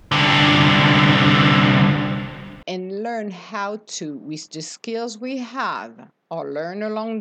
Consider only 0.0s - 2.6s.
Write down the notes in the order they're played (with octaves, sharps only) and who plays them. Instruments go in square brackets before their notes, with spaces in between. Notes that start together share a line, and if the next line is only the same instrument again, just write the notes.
[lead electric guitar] C2 D3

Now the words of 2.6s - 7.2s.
and learn how to, with the skills we have, or learn along